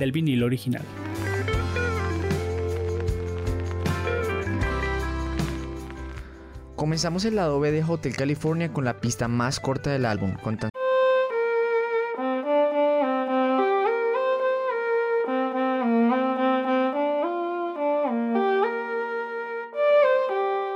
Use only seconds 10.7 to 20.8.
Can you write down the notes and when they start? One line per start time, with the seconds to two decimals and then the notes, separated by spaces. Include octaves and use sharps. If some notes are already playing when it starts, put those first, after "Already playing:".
10.79 C5
11.34 A#4
12.18 C4
12.46 D4
12.74 D4
13.02 C4
13.30 C4
13.58 G4
13.86 A#4
14.15 C5
14.42 C5
14.70 A#4
15.27 C4
15.55 C4
15.82 A#3
16.11 C4
16.40 C4
16.68 C4
16.96 D4
17.24 F4
17.79 D4
18.08 A#3
18.35 G4
18.63 A#4
19.76 D5
20.03 C5
20.32 G4